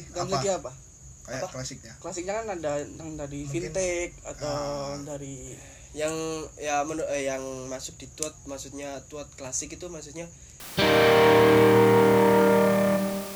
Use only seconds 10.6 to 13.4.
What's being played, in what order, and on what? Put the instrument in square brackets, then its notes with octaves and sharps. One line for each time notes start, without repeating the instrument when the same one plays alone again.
[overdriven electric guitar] G3 D#4 [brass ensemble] A#4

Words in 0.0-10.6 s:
dalam apa? segi apa? Kayak Apa? klasiknya. Klasiknya kan ada yang dari Mungkin- vintage atau Ah. dari yang ya menu, eh, yang masuk di tuat maksudnya tuat klasik itu maksudnya